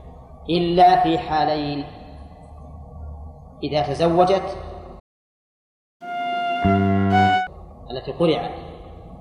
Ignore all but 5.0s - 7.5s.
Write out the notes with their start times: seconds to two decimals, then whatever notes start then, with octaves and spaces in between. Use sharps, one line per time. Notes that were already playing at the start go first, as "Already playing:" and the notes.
6.06 F5
6.64 G2
7.12 F#5